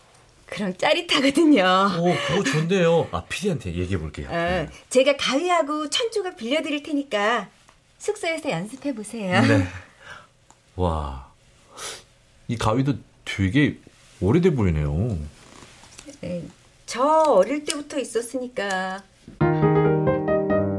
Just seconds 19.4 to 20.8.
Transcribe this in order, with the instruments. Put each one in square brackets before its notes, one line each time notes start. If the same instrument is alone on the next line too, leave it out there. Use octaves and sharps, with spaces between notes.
[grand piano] D#3 [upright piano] F4
[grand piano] D#3 [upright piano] G#4
[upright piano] G#4
[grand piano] G3 [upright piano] A#4
[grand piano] D#3 [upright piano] C5
[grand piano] G3 [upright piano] D#5
[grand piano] G2 [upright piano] D#5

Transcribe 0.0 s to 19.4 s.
그럼 짜릿하거든요. 오, 그거 좋네요. 아, 피디한테 얘기해 볼게요. 어, 제가 가위하고 천조각 빌려드릴 테니까 숙소에서 연습해 보세요. 네. 와, 이 가위도 되게 오래돼 보이네요. 네, 저 어릴 때부터 있었으니까